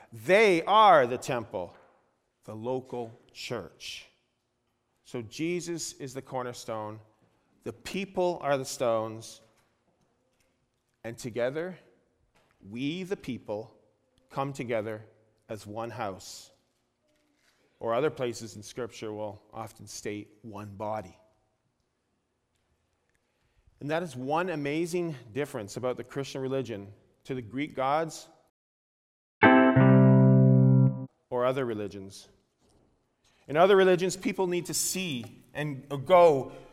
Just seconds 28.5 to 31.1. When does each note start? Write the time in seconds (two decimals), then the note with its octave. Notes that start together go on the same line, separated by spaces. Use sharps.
29.43 C4 E4 G4 A4
29.76 C3 G3